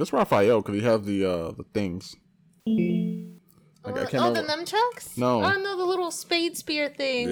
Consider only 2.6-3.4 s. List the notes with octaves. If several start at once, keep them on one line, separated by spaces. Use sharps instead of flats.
A3
F3
A3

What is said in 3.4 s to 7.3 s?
Like, oh, I can't oh, the nunchucks? No. Oh no, the little spade spear things.